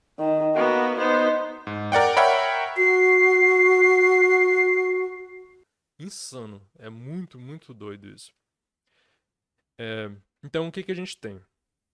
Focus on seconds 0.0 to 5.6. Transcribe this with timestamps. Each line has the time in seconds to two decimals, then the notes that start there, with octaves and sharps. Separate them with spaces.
0.20 D#3
0.55 A#3 B3 F#4
0.98 B3 D#4 C5
1.67 G#2
1.92 A#4 D5 F#5 G5
2.17 A#4 C#5 E5 F#5 G5 B5
2.76 F#4 C7